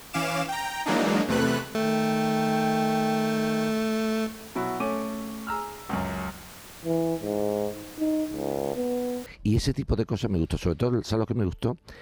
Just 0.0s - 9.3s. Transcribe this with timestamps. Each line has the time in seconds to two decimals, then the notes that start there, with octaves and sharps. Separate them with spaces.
0.13 E3 C#4 F5 D6 E7
0.48 G5 A#5
0.86 E3 F#3 G#3 A#3 D4 D#4
1.27 E2 C3 A3 B4 F#6
1.75 D#3 A3 G5
4.55 B2 F#3 E4 F#4
4.80 A3 C#4 D6 D#7
5.47 G#4 A#5 E6 F6
5.89 C#2 F#2
6.85 E3
7.23 G#2
7.99 D#4
8.34 C#2
8.76 B3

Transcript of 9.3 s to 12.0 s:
y ese tipo de cosas me gustó. Sobre todo, ¿sabes lo que me gustó?